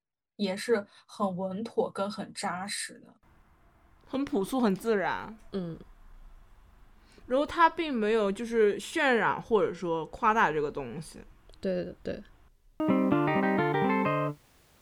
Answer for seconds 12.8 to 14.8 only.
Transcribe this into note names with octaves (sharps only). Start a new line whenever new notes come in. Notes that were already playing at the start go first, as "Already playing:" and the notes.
Already playing: D#4
G3 C4
D3 D4 F4
D#4 G4
G3 C4
D#4 G4
D3 F4 A4
G4 A#4
G3 C4
A4 C5
D3 C5 D#5